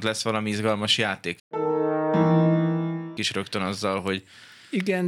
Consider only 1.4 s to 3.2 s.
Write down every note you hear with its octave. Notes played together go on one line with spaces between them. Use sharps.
D#3 A4
E3